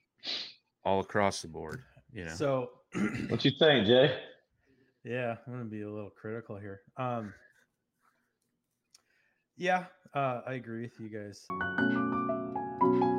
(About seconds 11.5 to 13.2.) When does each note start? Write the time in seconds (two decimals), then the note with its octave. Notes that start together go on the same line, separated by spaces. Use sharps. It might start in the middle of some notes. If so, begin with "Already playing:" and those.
Already playing: F#2 C#6
11.61 F#6
11.78 B2 F#3 A3 C#4 F#6
11.96 D6
12.12 D6
12.29 E5
12.55 G#5
12.81 B2 F#3 C#4 B5
13.01 G#5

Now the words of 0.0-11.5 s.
all across the board. You know. So What you think, Jay? Yeah, I'm gonna be a little critical here. Um, yeah, uh, I agree with you guys.